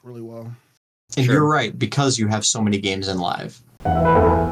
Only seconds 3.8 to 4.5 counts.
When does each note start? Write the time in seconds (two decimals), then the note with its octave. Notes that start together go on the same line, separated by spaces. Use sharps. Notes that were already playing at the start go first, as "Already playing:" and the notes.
3.85 E2 F#5
3.95 E5
4.00 E3 B4
4.15 E2 A4
4.30 E3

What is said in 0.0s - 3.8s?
really well. And Sure. you're right because you have so many games in live.